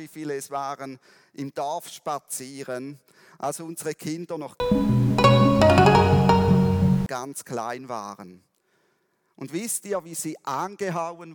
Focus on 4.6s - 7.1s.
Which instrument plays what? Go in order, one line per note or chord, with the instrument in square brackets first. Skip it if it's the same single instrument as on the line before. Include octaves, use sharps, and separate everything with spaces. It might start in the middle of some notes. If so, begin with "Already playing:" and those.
Already playing: [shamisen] B4
[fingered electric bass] G#3 C#4
B2
G#3 C#4
[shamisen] B4
[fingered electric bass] B2 [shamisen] C#5
[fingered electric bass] G#3 C#4
[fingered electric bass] F#2 [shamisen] D#4
[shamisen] F4
[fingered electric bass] C#3 F#3 [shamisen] F#4
[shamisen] G#4
[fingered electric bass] F#2 [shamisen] A#4
[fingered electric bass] C#3 F#3
[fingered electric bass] F#2 [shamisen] A#4
[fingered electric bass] C#3 F#3
F#2
C#3 F#3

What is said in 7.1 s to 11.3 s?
ganz klein waren. Und wisst ihr, wie sie angehauen